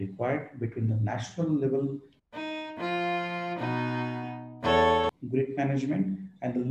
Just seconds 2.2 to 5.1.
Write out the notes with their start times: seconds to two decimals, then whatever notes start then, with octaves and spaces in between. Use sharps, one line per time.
2.34 D#4
2.77 F3 F4
3.59 B2 B3 D#4
4.63 E2 A4 C#5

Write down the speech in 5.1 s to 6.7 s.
grid management and the